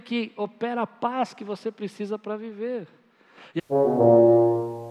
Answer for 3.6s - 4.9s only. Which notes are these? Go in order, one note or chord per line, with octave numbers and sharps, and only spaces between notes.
C#3
B2
A#2